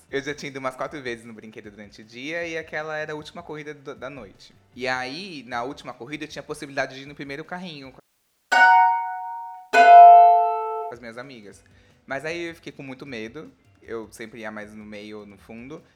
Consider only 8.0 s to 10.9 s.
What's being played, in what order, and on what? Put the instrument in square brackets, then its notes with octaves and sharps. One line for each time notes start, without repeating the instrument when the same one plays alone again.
[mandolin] F#5 A#5 F#6
A4 B4 F5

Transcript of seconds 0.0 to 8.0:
Eu já tinha ido umas quatro vezes no brinquedo durante o dia e aquela era a última corrida do, da noite. E aí, na última corrida, eu tinha a possibilidade de ir no primeiro carrinho com